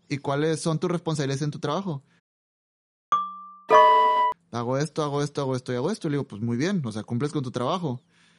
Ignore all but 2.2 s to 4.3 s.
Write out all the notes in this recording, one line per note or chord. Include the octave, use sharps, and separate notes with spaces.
D6
A4 D#5 B5 C#6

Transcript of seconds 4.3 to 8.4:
Hago esto, hago esto, hago esto, y hago esto. Le digo, pues muy bien, o sea, cumples con tu trabajo.